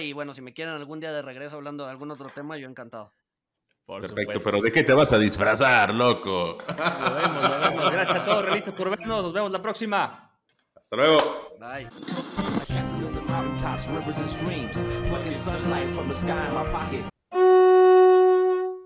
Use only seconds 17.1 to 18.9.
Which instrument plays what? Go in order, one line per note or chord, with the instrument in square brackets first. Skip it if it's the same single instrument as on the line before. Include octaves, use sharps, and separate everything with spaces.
[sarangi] F#4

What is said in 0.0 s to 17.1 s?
Y bueno, si me quieren algún día de regreso hablando de algún otro tema, yo encantado. Perfecto, pero ¿de qué te vas a disfrazar, loco? Lo vemos, lo vemos. Gracias a todos, revistas por vernos. Nos vemos la próxima. Hasta luego. Bye. mountaintops, rivers, and streams. Plucking sunlight from the sky in my pocket.